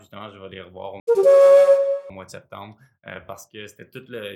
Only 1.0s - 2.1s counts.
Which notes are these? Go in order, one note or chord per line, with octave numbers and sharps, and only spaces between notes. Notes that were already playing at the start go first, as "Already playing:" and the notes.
A#4
G4
C#5